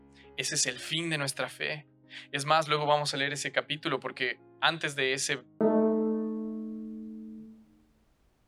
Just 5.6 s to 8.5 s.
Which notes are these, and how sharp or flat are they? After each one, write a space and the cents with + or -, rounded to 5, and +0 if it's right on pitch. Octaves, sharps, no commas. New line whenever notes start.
A3 +0 D#4 -15